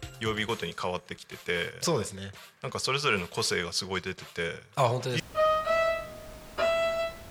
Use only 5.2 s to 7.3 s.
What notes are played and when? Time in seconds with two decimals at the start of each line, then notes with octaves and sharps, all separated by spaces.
5.35 D#5
5.66 E5
6.58 E5